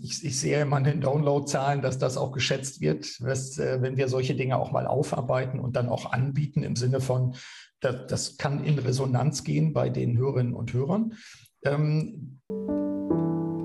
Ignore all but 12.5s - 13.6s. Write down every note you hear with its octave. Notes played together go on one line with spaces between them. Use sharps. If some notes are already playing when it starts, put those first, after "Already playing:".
Already playing: G3 A4
D4
E3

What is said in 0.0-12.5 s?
ich, ich, sehe immer in den Download-Zahlen, dass das auch geschätzt wird, dass, äh, wenn wir solche Dinge auch mal aufarbeiten und dann auch anbieten im Sinne von, das, das kann in Resonanz gehen bei den Hörerinnen und Hörern. Ähm,